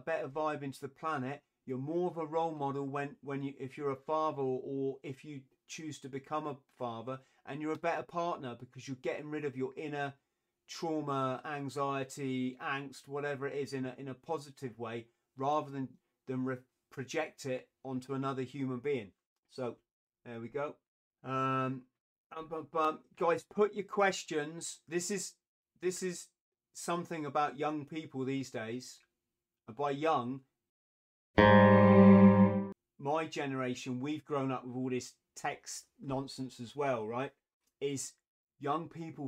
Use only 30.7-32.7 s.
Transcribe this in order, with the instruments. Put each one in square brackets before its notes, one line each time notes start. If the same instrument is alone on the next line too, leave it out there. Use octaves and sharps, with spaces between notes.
[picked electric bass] G#2 [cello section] G3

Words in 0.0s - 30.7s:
better vibe into the planet. You're more of a role model when when you if you're a father or, or if you choose to become a father, and you're a better partner because you're getting rid of your inner trauma, anxiety, angst, whatever it is, in a in a positive way, rather than than re- project it onto another human being. So there we go. Um, um, guys, put your questions. This is this is something about young people these days. And by young,